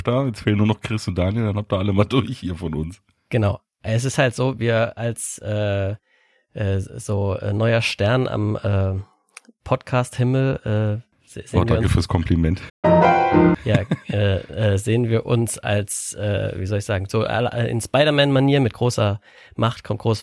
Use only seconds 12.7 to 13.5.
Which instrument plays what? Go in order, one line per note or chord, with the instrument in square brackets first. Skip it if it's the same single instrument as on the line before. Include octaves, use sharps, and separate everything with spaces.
[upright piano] E1 F2 E4 D#5 A#5
F4 F#4 B4 C5 F5 G5
C#2 D#3 F3